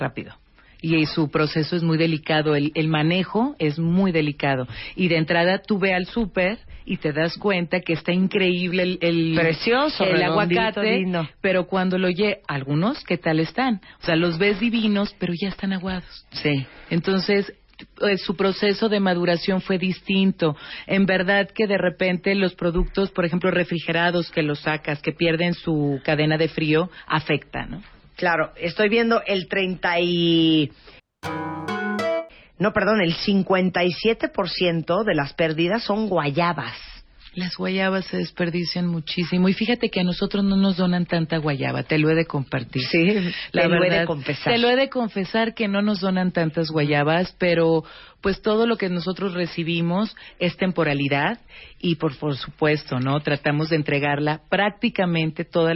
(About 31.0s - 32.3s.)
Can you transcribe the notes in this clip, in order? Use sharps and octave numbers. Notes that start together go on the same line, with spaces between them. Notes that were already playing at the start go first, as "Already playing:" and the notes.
F#2 D#3 E3
G#3 F#4 A4
A#3 E4 E5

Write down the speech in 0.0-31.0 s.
rápido. Y su proceso es muy delicado, el, el manejo es muy delicado. Y de entrada tú ve al súper y te das cuenta que está increíble el, el Precioso, el aguacate, lindo. pero cuando lo lle algunos, ¿qué tal están? O sea, los ves divinos, pero ya están aguados. Sí. Entonces, eh, su proceso de maduración fue distinto. En verdad que de repente los productos, por ejemplo, refrigerados que los sacas, que pierden su cadena de frío, afecta, ¿no? Claro, estoy viendo el 30 y...